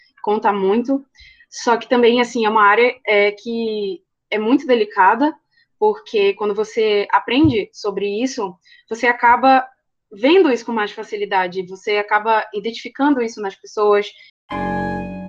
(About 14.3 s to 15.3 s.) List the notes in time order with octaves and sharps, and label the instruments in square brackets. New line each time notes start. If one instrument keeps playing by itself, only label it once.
[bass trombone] F#1 [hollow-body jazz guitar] F#2 D4 C6 [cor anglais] G#5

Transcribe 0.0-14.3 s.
conta muito. Só que também, assim, é uma área é, que é muito delicada, porque quando você aprende sobre isso, você acaba vendo isso com mais facilidade, você acaba identificando isso nas pessoas